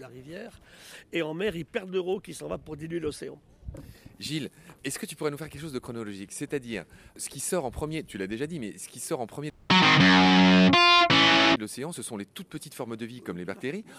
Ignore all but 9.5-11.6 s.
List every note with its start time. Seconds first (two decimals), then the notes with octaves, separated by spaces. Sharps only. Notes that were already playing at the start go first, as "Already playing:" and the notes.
9.71 F#3
9.83 D#3 C4
10.00 F#2
10.73 F4
11.11 E3 C#4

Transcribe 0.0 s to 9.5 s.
la rivière. Et en mer, ils perdent l'eau qui s'en va pour diluer l'océan. Gilles, est-ce que tu pourrais nous faire quelque chose de chronologique? C'est-à-dire, ce qui sort en premier, tu l'as déjà dit, mais ce qui sort en premier